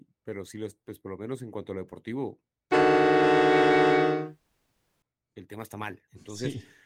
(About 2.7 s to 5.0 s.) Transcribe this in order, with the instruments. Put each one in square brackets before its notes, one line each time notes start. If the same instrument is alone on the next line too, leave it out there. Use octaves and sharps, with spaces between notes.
[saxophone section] D3 D#3 F#4